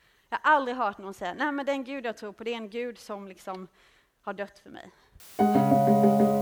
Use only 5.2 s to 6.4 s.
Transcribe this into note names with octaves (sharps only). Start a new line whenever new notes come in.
G#3 F#5
C#3
C#3
G#3
G#3
G#3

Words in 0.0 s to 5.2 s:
Jag har aldrig hört någon säga, nej men den Gud jag tror på, det är en Gud som liksom har dött för mig,